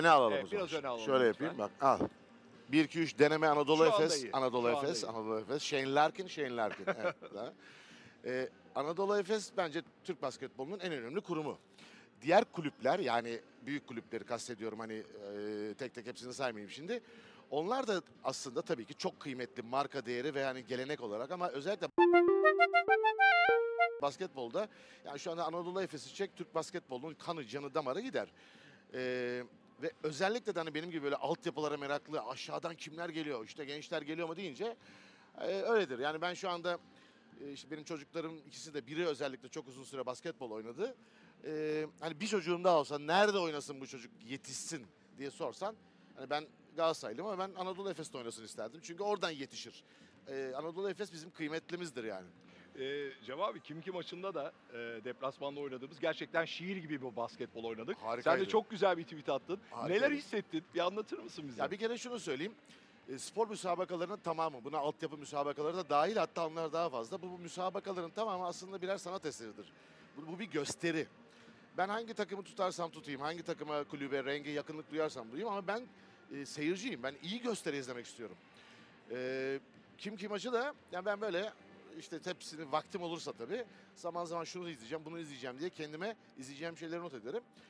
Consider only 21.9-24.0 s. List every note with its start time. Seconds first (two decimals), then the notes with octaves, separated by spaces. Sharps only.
21.98 F4 A5
22.13 F4 F5
22.28 G4
22.43 D#5
22.59 F5
22.73 F5
22.88 A4 G5
23.03 A5
23.19 G5
23.32 F5
23.45 A#4 G5
23.79 F5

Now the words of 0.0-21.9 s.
öne alalım Evet, o zaman. biraz öne alalım Şöyle lütfen. yapayım bak al. 1 2 3 deneme Anadolu Şu anda Efes, iyi. Anadolu Şu anda Efes, iyi. Anadolu Efes, Shane Larkin, Shane Larkin. evet, daha. Ee, Anadolu Efes bence Türk basketbolunun en önemli kurumu. Diğer kulüpler yani büyük kulüpleri kastediyorum hani e, tek tek hepsini saymayayım şimdi. Onlar da aslında tabii ki çok kıymetli marka değeri ve yani gelenek olarak ama özellikle